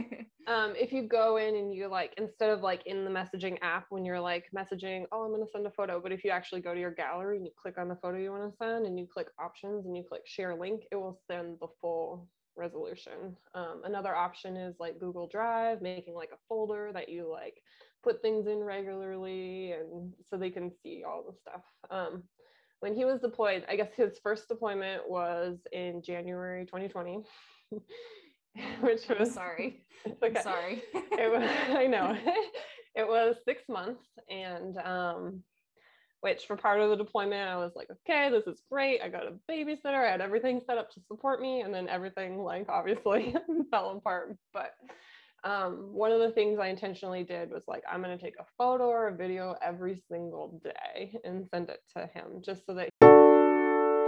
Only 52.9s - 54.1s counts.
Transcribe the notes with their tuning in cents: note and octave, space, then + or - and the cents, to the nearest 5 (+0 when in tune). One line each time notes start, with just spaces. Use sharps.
D4 +0 F#4 -10 A4 +5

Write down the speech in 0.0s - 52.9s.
Um if you go in and you like instead of like in the messaging app when you're like messaging oh i'm going to send a photo but if you actually go to your gallery and you click on the photo you want to send and you click options and you click share link it will send the full resolution. Um, another option is like google drive making like a folder that you like put things in regularly and so they can see all the stuff. Um, when he was deployed, I guess his first deployment was in January 2020. which was sorry. Okay. Sorry. it was, I know. it was six months. And um, which for part of the deployment, I was like, okay, this is great. I got a babysitter. I had everything set up to support me. And then everything like obviously fell apart. But um, one of the things I intentionally did was like, I'm going to take a photo or a video every single day and send it to him just so that